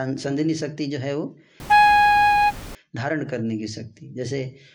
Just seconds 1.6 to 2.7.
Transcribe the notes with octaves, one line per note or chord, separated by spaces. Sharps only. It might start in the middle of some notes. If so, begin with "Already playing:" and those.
G#5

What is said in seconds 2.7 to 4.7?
धारण करने की शक्ति। जैसे